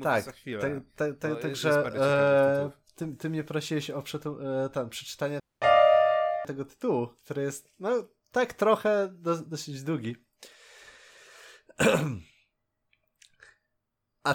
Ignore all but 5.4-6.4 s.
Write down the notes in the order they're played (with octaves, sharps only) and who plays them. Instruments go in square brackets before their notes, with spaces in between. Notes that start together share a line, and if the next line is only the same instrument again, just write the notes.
[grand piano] D5 D#5 F5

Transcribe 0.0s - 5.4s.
tak, za chwilę. tak, tak, tak, także e, ty, ty mnie prosiłeś o przetu- e, tam, przeczytanie